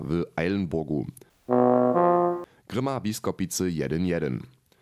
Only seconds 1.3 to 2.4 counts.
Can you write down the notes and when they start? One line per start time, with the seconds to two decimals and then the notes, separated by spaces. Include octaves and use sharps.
1.50 B2
1.94 F3